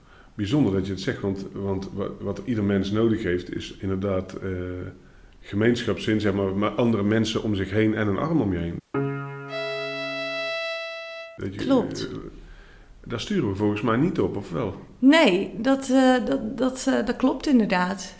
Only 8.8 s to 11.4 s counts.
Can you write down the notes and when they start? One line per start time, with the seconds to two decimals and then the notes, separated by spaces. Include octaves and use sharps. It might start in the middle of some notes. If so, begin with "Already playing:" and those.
8.94 C#3
9.50 E5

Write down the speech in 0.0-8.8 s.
Bijzonder dat je het zegt, want, want wat, wat ieder mens nodig heeft is inderdaad eh gemeenschapszin, zeg maar, met andere mensen om zich heen en een arm om je heen.